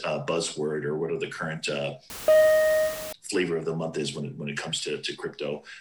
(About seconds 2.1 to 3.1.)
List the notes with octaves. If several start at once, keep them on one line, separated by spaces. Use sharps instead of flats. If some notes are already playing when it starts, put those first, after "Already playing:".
D#5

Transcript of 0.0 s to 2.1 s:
uh, buzzword or whatever the current uh,